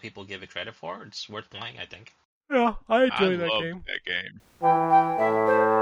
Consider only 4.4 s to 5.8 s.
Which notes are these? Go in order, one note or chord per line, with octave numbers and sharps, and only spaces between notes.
E3 G5
G5
A2 E5
C5